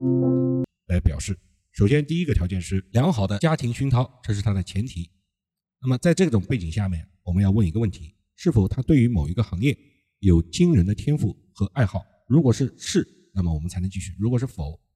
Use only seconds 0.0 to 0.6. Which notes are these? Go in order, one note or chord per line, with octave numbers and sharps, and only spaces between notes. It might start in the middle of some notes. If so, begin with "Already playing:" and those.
Already playing: C3 F3 C4
C4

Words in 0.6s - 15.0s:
来表示。首先，第一个条件是良好的家庭熏陶，这是它的前提。那么在这种背景下面，我们要问一个问题：是否他对于某一个行业有惊人的天赋和爱好？如果是是，那么我们才能继续；如果是否，